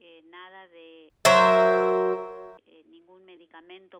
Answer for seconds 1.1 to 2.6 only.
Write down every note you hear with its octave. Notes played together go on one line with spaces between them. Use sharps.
F#3 A#4 C5 E5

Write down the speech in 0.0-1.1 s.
eh, nada de